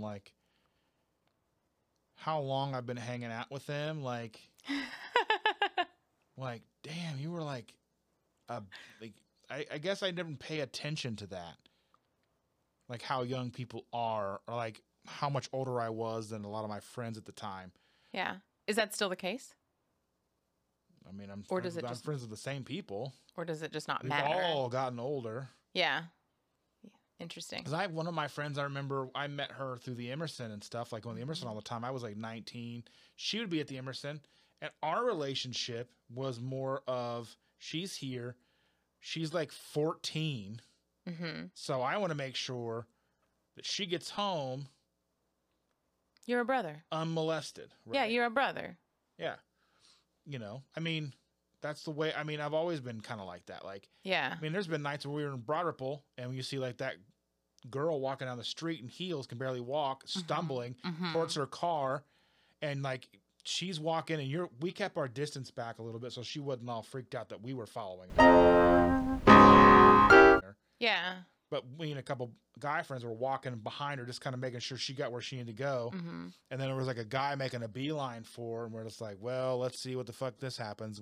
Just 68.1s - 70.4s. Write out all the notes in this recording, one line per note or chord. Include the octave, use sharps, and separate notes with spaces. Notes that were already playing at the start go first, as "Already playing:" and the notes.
F2 C4 D#5 A#5
C#2 G#2 B2 F#3 G#4 C6
C#4 E4 G4 A#4 F6